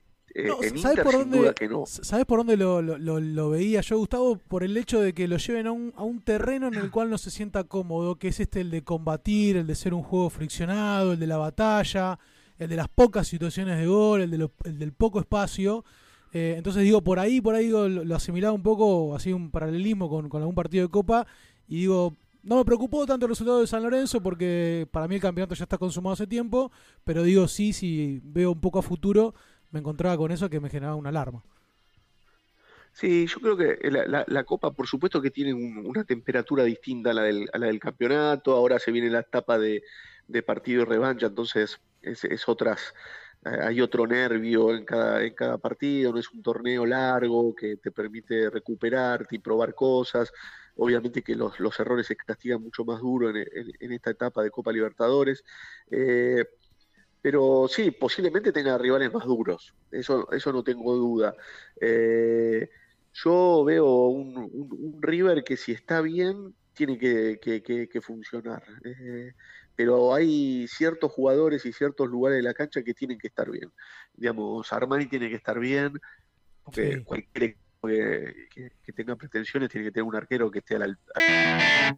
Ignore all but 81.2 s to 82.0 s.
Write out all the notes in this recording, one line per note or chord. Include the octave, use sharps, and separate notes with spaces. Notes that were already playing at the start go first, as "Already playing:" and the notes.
Already playing: E4
E2
E2
A3 D4
C#3